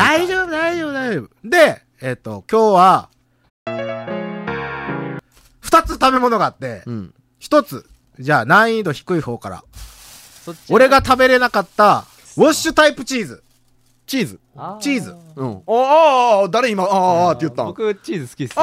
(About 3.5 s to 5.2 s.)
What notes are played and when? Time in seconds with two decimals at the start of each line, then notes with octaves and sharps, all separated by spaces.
3.67 A#2 E5
3.79 C#5
3.89 E5
4.07 F3 G#3 C#5
4.47 C#2 A#4
4.87 C#3 E3 G3